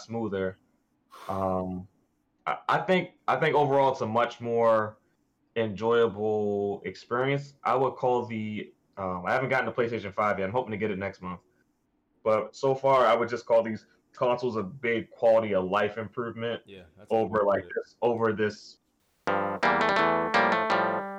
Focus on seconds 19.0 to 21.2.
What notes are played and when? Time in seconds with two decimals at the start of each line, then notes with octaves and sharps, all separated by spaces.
19.27 G2 F3
19.63 E2 E3 G3 A#3
19.81 A3
19.89 G3
19.96 E2 E3 A3
20.34 A2 F3 G3 A#3
20.52 A3
20.70 A2 F3 G3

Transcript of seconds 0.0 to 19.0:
smoother. Um, I, I think I think overall it's a much more enjoyable experience. I would call the um, I haven't gotten the PlayStation Five yet. I'm hoping to get it next month. But so far, I would just call these consoles a big quality of life improvement Yeah, over like this over this